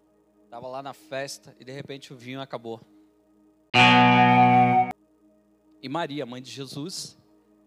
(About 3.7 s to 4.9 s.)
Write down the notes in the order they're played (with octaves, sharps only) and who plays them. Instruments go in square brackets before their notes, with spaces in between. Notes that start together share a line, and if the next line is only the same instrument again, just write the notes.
[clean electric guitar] B2 F#3 [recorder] F#5